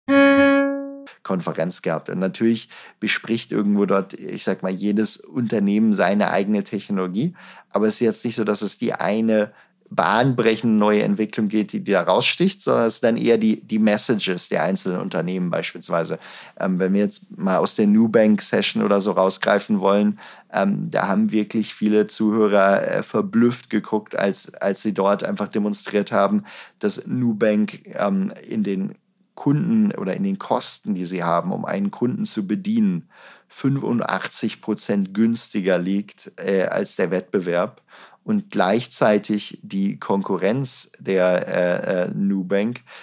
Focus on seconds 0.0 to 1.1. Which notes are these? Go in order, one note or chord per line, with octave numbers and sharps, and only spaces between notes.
C#4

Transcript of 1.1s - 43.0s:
Konferenz gehabt. Und natürlich bespricht irgendwo dort, ich sag mal, jedes Unternehmen seine eigene Technologie. Aber es ist jetzt nicht so, dass es die eine bahnbrechende neue Entwicklung geht, die, die da raussticht, sondern es sind dann eher die, die Messages der einzelnen Unternehmen beispielsweise. Ähm, wenn wir jetzt mal aus der Nubank Session oder so rausgreifen wollen, ähm, da haben wirklich viele Zuhörer äh, verblüfft geguckt, als, als sie dort einfach demonstriert haben, dass Nubank ähm, in den Kunden oder in den Kosten, die sie haben, um einen Kunden zu bedienen, 85 Prozent günstiger liegt äh, als der Wettbewerb und gleichzeitig die Konkurrenz der äh, äh, Nubank